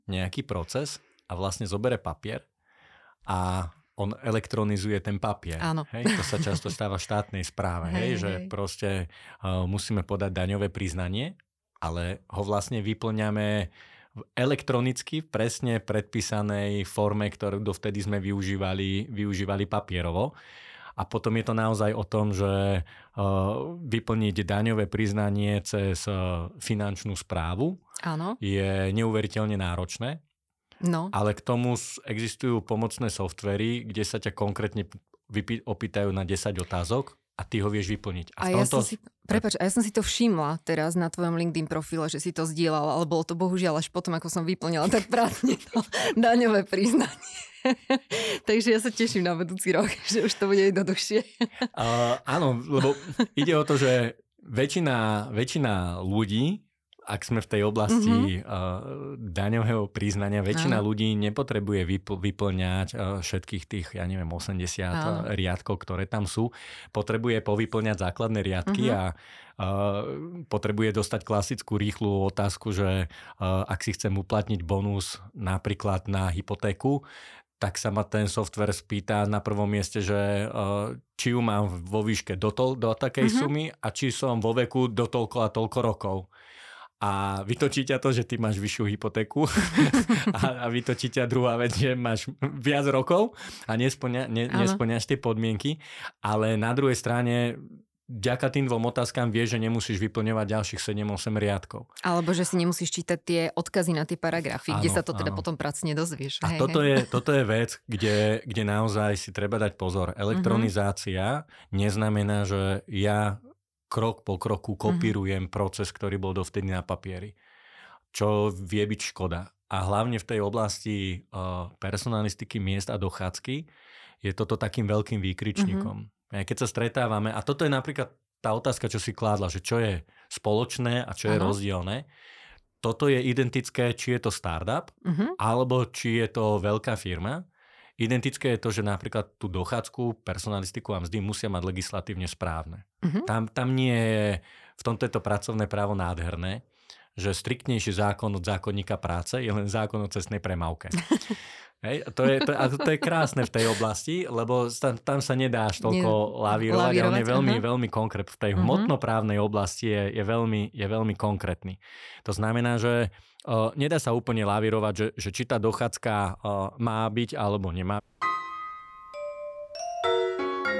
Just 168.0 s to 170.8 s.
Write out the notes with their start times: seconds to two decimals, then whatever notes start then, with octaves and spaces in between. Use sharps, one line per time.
168.22 C6 D#6 B6
169.14 D5
169.75 E5 F5
170.04 F#4 A#4 E5
170.39 C#4
170.65 G#3 F4 C5 F6 A#6